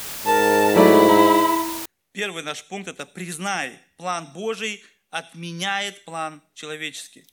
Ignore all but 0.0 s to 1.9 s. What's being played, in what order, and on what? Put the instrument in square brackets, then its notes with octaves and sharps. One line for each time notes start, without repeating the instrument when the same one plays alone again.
[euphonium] G#2 [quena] A#4 [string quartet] A5
[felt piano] F#3 A3 D5 [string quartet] E4 [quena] B5
[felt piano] A#5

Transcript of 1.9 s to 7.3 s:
Первый наш пункт – это «признай, план Божий отменяет план человеческий».